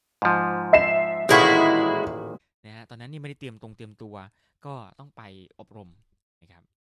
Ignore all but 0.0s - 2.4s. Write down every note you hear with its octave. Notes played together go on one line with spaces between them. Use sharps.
G#2 F3
E5 C7 E7
A1 A#2 D#3 G#3 E4 F#4